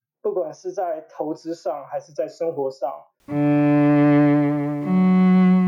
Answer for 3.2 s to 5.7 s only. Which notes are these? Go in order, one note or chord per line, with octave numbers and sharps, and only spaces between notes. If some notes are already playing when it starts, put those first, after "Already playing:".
D3
F#3